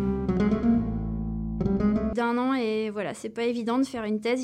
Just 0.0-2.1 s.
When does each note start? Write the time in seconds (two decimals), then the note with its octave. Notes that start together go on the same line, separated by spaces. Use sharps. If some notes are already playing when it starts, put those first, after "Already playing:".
Already playing: C#2 C3 G3
0.29 F#3
0.40 G#3
0.51 A3
0.63 A#3
0.74 A1 A2
1.61 F#3
1.65 C2 C3 G3
1.80 G#3
1.96 A3